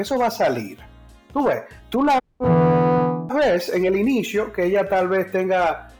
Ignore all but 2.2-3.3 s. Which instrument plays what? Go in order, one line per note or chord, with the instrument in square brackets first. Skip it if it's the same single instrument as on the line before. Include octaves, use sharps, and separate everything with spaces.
[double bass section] D3 E3 [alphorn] B3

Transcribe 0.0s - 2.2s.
eso va a salir. Tú ves, tú la